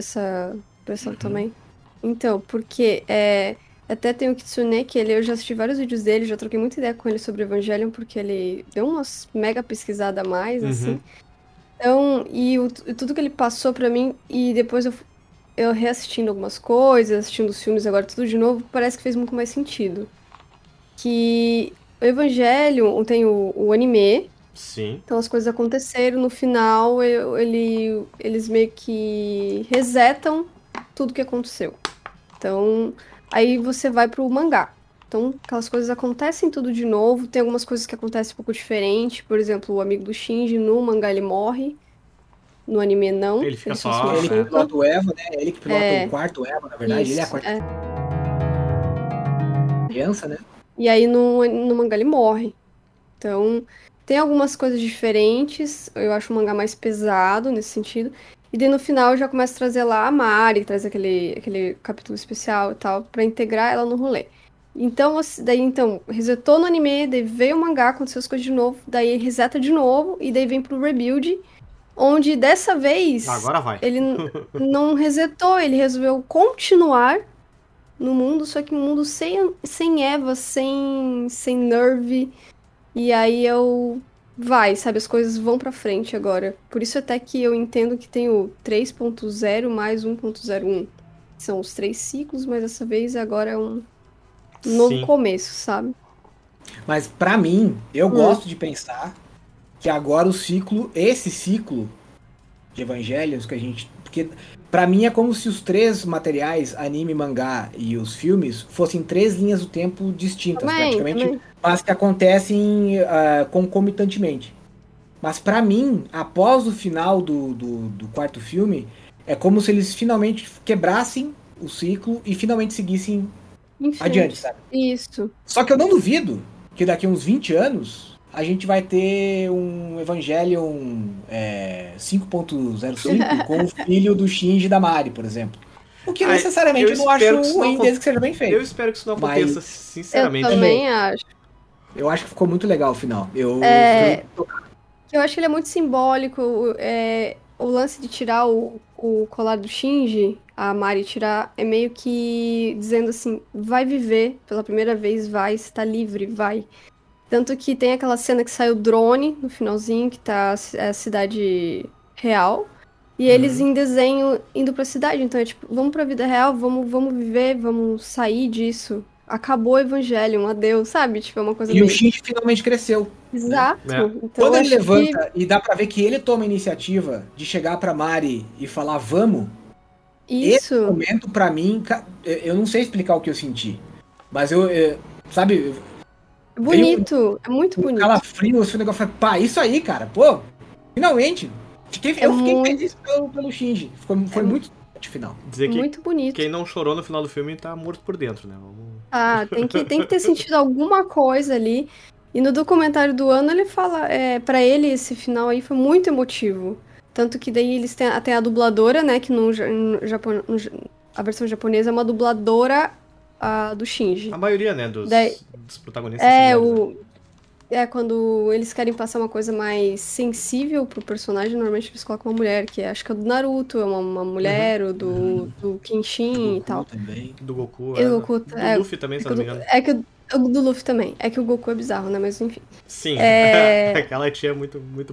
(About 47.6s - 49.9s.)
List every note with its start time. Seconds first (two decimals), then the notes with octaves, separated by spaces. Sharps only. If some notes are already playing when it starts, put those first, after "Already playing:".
Already playing: E2 D#3
47.68 G#3
47.83 B3
47.96 C#3
48.11 E2
48.25 G#3
48.40 E2
48.54 D#3
48.69 G#2
48.83 F#3
48.96 A#3
49.11 G#3
49.25 C#3
49.39 D#4
49.54 C#3
49.69 F#3